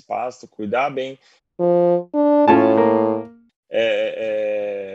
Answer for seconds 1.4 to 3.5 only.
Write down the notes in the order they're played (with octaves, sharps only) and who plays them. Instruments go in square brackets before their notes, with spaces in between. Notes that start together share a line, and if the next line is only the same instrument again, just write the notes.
[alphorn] F3
D4
[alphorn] A2 [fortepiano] C#4 F4 A5
[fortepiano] A#3